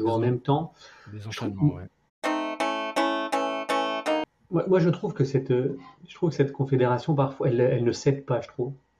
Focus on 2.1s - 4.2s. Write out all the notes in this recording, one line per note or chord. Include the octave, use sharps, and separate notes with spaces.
A3 C4 D#4
A3 C#4 E4
A3 C#4 E4
E3 A3 C#4
E3 A3 C#4
D3 G3 A#3 D#4